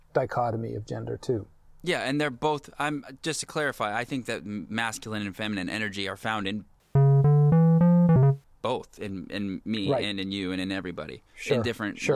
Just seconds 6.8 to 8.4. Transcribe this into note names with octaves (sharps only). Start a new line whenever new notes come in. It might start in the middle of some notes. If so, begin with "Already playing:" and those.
C#3
D3
E3
F3
E3
C3
C#3